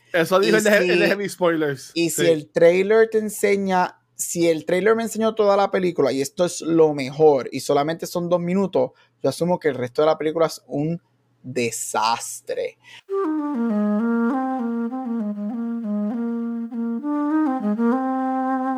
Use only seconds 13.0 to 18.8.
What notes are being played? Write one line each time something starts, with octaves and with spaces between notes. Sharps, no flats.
G4
D#4
D4
A#3
G#3
A#3
D4
C4
A#3
C4
A#3
G#3
G#3
C4
A#3
A#3
G#3
C4
A#3
C4
A#3
D4
D#4
C4
G#3
A#3
C4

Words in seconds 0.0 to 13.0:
Eso dijo el de, el si- Heavy Spoilers. Y Sí. si el trailer te enseña, si el trailer me enseñó toda la película y esto es lo mejor y solamente son dos minutos, yo asumo que el resto de la película es un desastre.